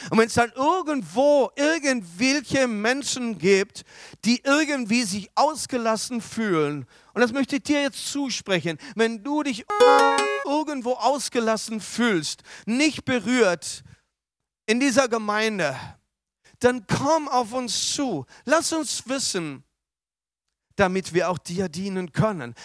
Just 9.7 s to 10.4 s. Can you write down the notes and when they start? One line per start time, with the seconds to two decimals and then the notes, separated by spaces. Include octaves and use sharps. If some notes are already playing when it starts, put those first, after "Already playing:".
Already playing: G#4
9.80 B4
9.86 C#4
9.99 A#4
10.11 C#5
10.18 G#4